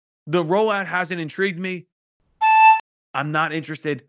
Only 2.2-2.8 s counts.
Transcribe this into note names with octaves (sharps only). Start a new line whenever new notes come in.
A5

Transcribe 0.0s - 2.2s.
The rollout hasn't intrigued me.